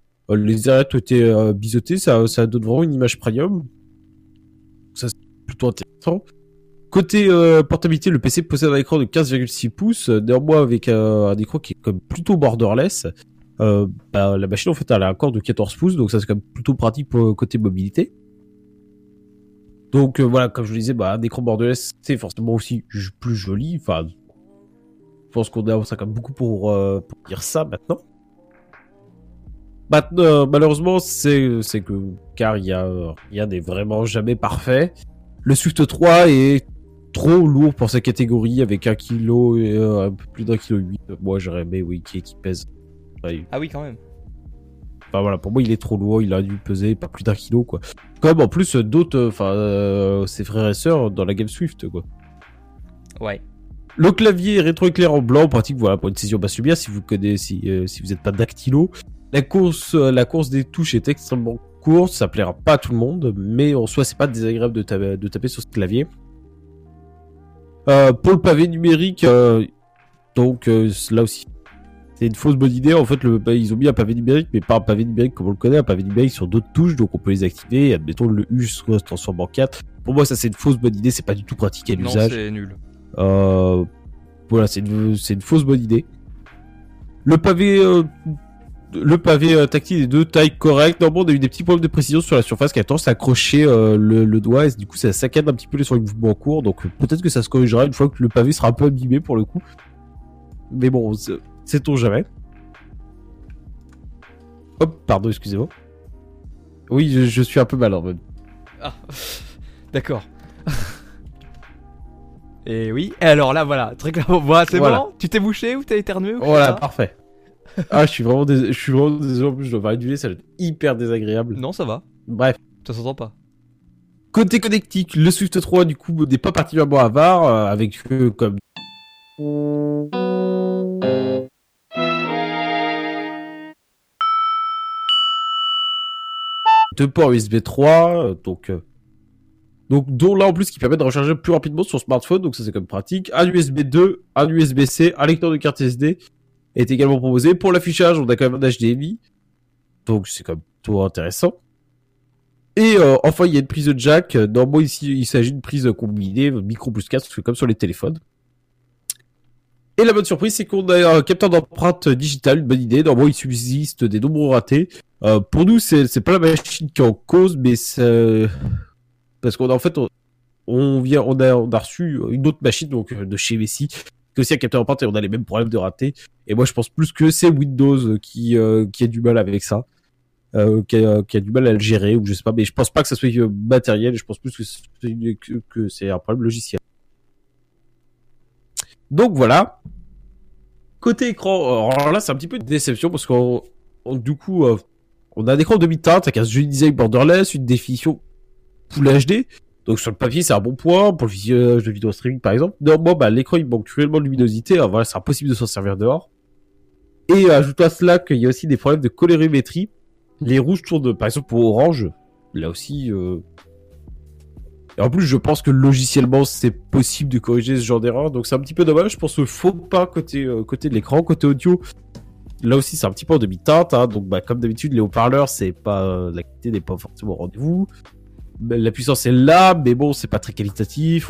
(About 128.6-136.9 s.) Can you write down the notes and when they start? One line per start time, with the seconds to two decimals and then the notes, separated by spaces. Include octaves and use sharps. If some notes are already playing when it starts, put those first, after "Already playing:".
128.77 A5
129.39 D3
130.13 F#3 B3
131.02 G#2 C3
131.95 E3 B3 F4 E5 E6
132.26 D#4 G#4 A#4 F5
134.21 E6
135.09 F#7
136.66 A5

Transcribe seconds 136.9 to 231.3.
deux ports USB 3 euh, donc donc dont là en plus qui permet de recharger plus rapidement sur smartphone donc ça c'est comme pratique un USB 2 un USB C un lecteur de carte SD est également proposé pour l'affichage on a quand même un HDMI donc c'est comme intéressant et euh, enfin, il y a une prise de jack. Normalement, ici, il s'agit d'une prise combinée, micro plus 4, comme sur les téléphones. Et la bonne surprise, c'est qu'on a un capteur d'empreinte digitale, une bonne idée. Normalement, il subsiste des nombres ratés. Euh, pour nous, c'est pas la machine qui est en cause, mais c'est... Parce qu'on a en fait, on, vient, on a, on a reçu une autre machine, donc de chez Messi, qui aussi un capteur d'empreinte et on a les mêmes problèmes de raté. Et moi, je pense plus que c'est Windows qui, euh, qui a du mal avec ça. Euh, qui, a, qui, a, du mal à le gérer ou je sais pas. Mais je pense pas que ça soit matériel. Je pense plus que c'est un problème logiciel. Donc voilà. Côté écran alors là c'est un petit peu une déception parce qu'on du coup euh, on a un écran demi-teinte avec un joli design borderless une définition Full HD donc sur le papier c'est un bon point. Pour le visionnage de vidéo streaming par exemple. Néanmoins bah, l'écran il manque cruellement de luminosité. Alors voilà c'est impossible de s'en servir dehors. Et ajoute à cela qu'il y a aussi des problèmes de colorimétrie les rouges tournent, par exemple, pour orange. Là aussi. Euh... Et en plus, je pense que logiciellement, c'est possible de corriger ce genre d'erreur. Donc, c'est un petit peu dommage. Pense qu'il faut pas côté, euh, côté de l'écran. Côté audio, là aussi, c'est un petit peu en demi-teinte. Hein. Donc, bah, comme d'habitude, les haut-parleurs, c'est pas, euh, la qualité n'est pas forcément au rendez-vous. La puissance est là, mais bon, c'est pas très qualitatif.